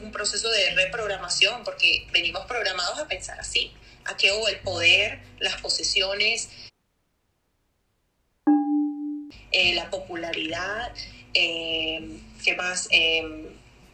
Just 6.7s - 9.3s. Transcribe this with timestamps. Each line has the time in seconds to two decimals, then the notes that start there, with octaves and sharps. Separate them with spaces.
8.47 D4